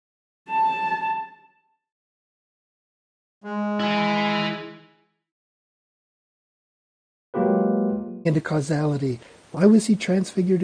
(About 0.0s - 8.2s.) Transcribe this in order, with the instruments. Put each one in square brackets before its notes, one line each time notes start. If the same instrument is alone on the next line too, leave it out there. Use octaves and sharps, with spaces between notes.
[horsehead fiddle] A5
[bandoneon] G#3
[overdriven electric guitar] E4 G#5
[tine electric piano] F#3 G#3 A#3 F4 G4 B4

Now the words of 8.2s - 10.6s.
into causality. Why was he transfigured